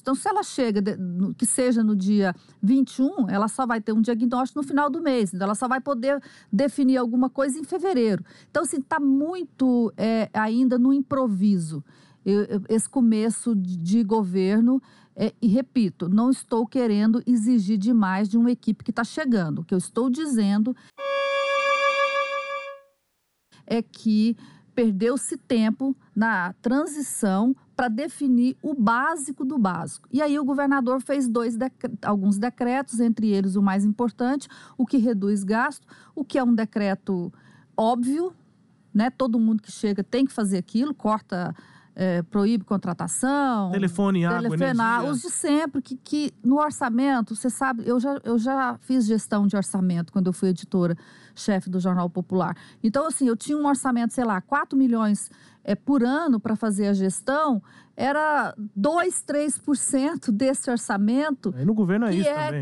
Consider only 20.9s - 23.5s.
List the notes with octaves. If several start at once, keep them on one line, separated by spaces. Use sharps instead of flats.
C#5 D6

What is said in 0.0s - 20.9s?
Então, se ela chega, de- no- que seja no dia 21, ela só vai ter um diagnóstico no final do mês. Então, ela só vai poder definir alguma coisa em fevereiro. Então, assim, está muito é, ainda no improviso esse começo de, governo. é, e repito, não estou querendo exigir demais de uma equipe que está chegando. O que eu estou dizendo